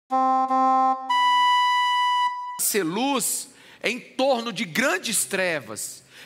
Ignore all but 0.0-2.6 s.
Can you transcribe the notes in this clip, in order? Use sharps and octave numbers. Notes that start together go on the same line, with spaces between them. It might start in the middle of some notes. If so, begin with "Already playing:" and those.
C4
C4
B5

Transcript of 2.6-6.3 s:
ser luz em torno de grandes trevas.